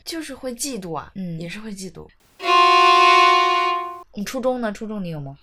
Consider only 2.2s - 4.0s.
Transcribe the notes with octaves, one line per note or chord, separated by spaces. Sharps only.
F4 F#4